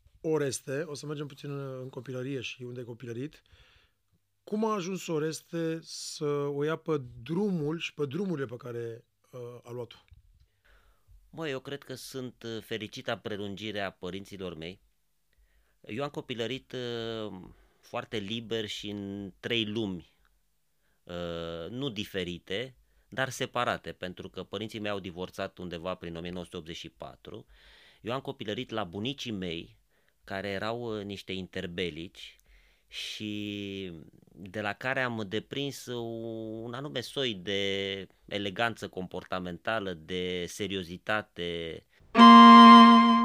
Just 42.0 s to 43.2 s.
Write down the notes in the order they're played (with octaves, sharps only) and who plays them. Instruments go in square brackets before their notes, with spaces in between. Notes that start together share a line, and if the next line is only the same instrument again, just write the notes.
[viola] A#3 C6